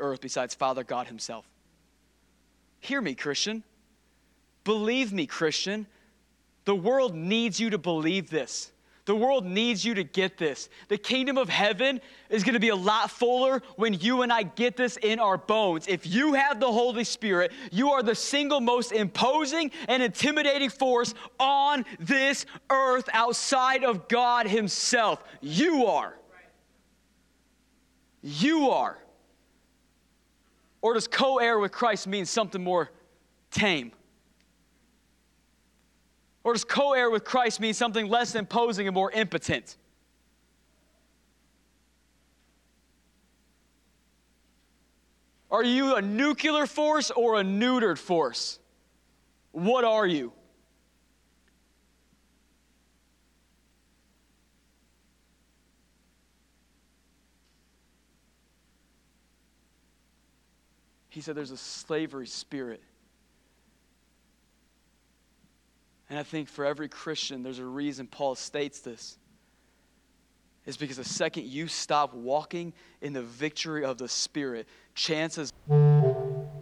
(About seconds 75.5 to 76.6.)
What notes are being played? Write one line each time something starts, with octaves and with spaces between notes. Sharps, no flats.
D3
C3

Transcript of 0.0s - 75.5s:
earth besides Father God Himself. Hear me, Christian. Believe me, Christian. The world needs you to believe this. The world needs you to get this. The kingdom of heaven is going to be a lot fuller when you and I get this in our bones. If you have the Holy Spirit, you are the single most imposing and intimidating force on this earth outside of God Himself. You are. You are. Or does co heir with Christ mean something more tame? Or does co heir with Christ mean something less imposing and more impotent? Are you a nuclear force or a neutered force? What are you? He said there's a slavery spirit And I think for every Christian, there's a reason Paul states this. Is because the second you stop walking in the victory of the Spirit, chances